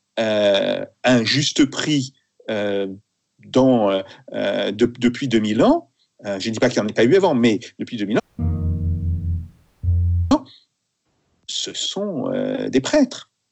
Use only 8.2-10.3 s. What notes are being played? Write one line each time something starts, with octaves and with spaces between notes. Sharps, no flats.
E1 F2 D#3 A#3
F2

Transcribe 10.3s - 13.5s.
ans, ce sont des prêtres,